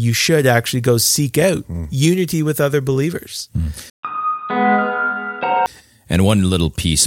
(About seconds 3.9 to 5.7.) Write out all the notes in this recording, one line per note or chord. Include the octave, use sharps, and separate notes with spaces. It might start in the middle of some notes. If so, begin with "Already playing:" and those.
D#6
G#3 B3
F6
C5 F#5 A#5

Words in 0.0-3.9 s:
you should actually go seek out mm. unity with other believers.